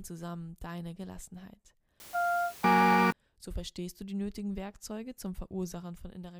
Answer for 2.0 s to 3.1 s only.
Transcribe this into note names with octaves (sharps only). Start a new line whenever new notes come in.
F5
F#3 A#3 G#5 D6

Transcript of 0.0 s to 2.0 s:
zusammen deine Gelassenheit.